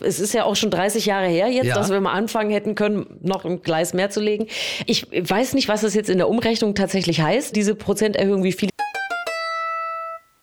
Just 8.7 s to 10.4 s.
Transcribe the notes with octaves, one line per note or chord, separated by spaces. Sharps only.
G#5
G5
F5
E5